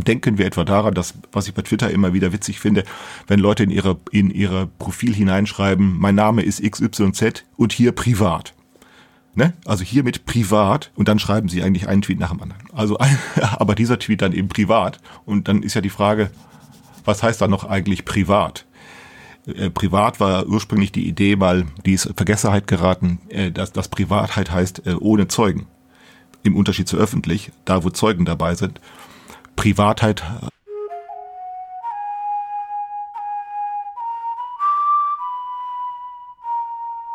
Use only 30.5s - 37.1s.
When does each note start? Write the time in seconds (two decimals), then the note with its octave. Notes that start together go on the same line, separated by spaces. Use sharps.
30.68 G#4
30.89 F5
31.09 G#5
31.13 F#5
31.82 A#5
31.91 G#5
33.14 A#5
33.18 G#5
33.96 B5
34.00 A#5
34.37 B5
34.59 D6
35.19 B5
36.43 A#5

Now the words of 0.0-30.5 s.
Denken wir etwa daran, dass, was ich bei Twitter immer wieder witzig finde, wenn Leute in ihre, in ihre Profil hineinschreiben, mein Name ist XYZ und hier privat. Ne? Also hier mit privat und dann schreiben sie eigentlich einen Tweet nach dem anderen. Also, aber dieser Tweet dann eben privat und dann ist ja die Frage, was heißt da noch eigentlich privat? Äh, privat war ursprünglich die Idee, weil die ist Vergessenheit geraten, äh, dass, dass Privatheit heißt äh, ohne Zeugen. Im Unterschied zu öffentlich, da wo Zeugen dabei sind. Privatheit